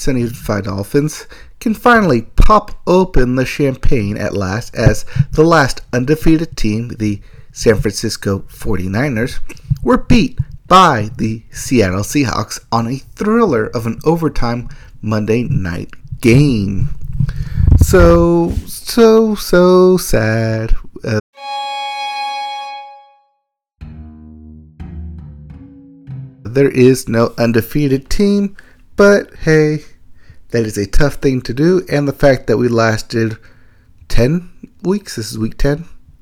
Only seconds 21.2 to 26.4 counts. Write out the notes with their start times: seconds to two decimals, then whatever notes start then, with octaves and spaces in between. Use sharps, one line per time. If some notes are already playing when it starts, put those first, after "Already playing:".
21.37 C#5 G#5
23.81 D#2
24.80 D#2 F3
25.18 D2
25.50 E3 C#4
26.07 C3 E3